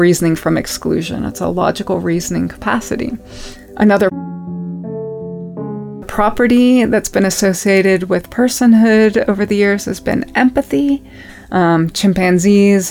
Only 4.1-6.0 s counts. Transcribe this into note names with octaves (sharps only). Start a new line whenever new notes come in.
F2 C#4
F2
C#3 A3
F2
C#3 G#3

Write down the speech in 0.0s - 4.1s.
reasoning from exclusion. It's a logical reasoning capacity. Another